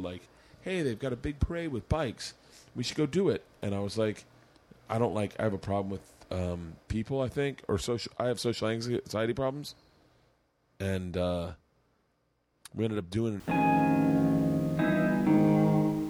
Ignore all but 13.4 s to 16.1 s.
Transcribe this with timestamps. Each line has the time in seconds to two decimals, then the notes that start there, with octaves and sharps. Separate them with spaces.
13.48 A1 F2 D#3 G#5
14.79 G1 E3 D#4 E4
15.27 G#2 D#3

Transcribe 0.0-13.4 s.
Like, hey, they've got a big parade with bikes. We should go do it. And I was like, I don't like. I have a problem with um, people. I think, or social. I have social anxiety problems, and uh, we ended up doing it.